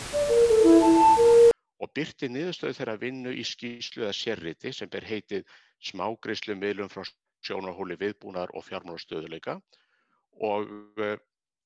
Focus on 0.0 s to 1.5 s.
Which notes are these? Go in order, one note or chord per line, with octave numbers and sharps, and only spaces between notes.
D5
A#4
A4
E4
A5
A#4